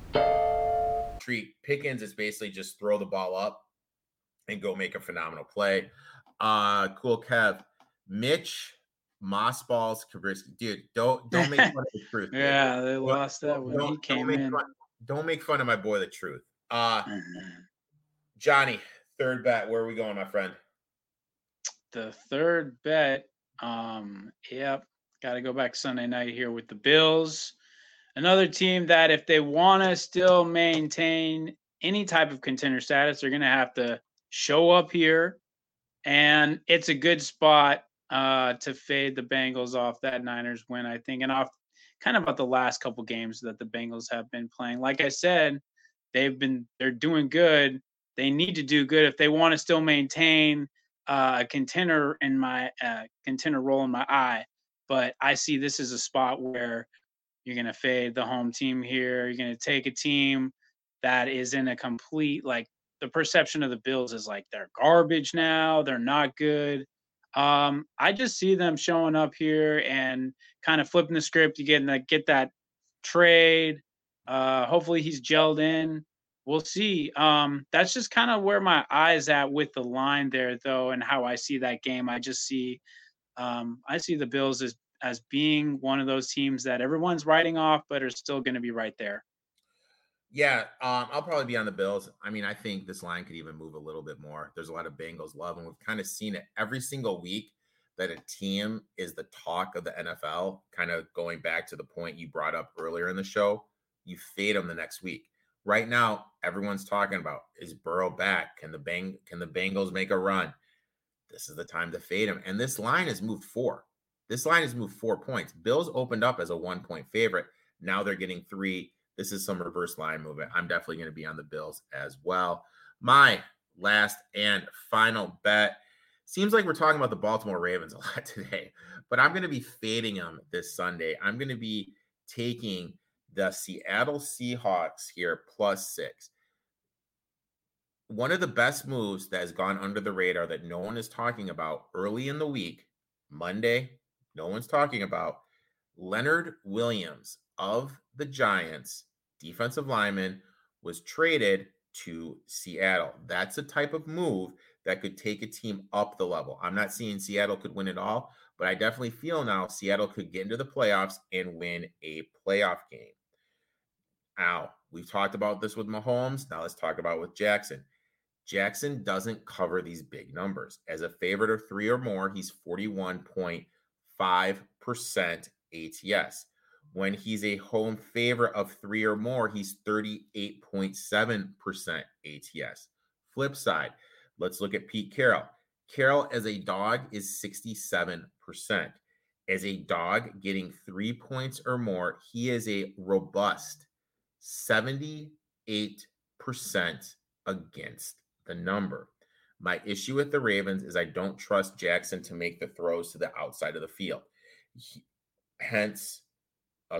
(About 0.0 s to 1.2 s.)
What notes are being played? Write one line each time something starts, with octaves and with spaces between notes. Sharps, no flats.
A4 D5 D#5 F5